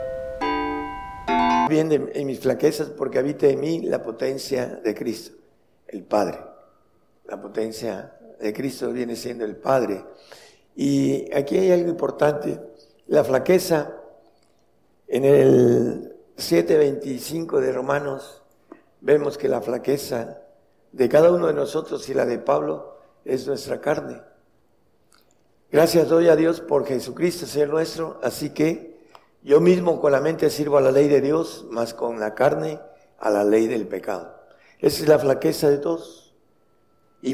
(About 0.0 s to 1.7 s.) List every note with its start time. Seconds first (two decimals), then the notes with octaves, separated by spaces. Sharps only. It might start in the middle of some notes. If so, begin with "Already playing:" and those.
Already playing: C5 E5
0.41 D4 F4 A4 G5 B5
1.28 B3 E4 G4 F5 A5
1.39 G5 B5
1.50 A5 C6